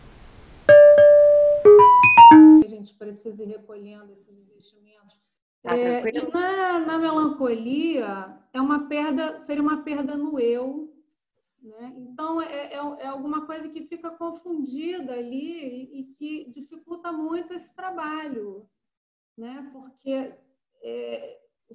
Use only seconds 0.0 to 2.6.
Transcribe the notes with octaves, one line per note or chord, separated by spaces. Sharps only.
D5
D5
G#4
B5
D#7
A#5
D#4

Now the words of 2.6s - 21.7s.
a gente precisa ir recolhendo esses investimentos Tá é, e na, na, melancolia é uma perda, seria uma perda no eu, né? Então é, é, é, alguma coisa que fica confundida ali e, e, que dificulta muito esse trabalho, né? Porque é, o